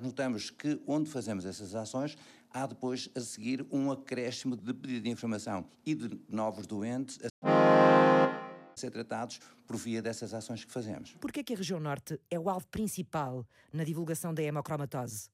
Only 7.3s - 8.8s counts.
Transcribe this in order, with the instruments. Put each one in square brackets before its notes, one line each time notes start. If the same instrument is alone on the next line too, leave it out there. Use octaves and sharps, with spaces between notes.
[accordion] D#3 F3 G#3 C4